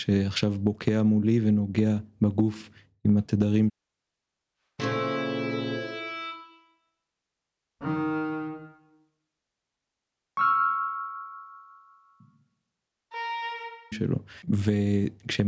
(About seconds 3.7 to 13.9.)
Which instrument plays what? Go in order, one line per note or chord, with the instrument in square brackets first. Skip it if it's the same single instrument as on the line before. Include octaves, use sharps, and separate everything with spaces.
[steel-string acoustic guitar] A#2 C#3 F3 [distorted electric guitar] E4 [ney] A4
[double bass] D#3
[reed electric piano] C#6 E6 F6
[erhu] A#4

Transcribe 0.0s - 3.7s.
שעכשיו בוקע מולי ונוגע בגוף עם התדרים